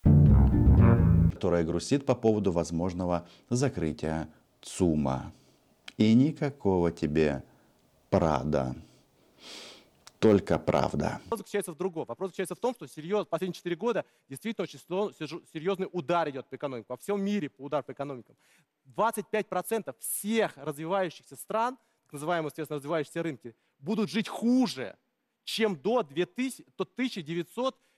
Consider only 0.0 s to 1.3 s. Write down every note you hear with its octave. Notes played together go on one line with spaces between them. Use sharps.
F2 D3 A3
C2 G#2
F1 A#2 D4
C#2 F#2 B2
F#2 A#2
A1 E2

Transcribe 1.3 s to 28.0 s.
которая грустит по поводу возможного закрытия ЦУМа. И никакого тебе Прада только правда. Вопрос заключается в другом. Вопрос заключается в том, что серьез, последние 4 года действительно очень серьезный удар идет по экономике. Во всем мире удар по экономикам. 25% всех развивающихся стран, называемые, естественно, развивающиеся рынки, будут жить хуже, чем до, 2000, до 1900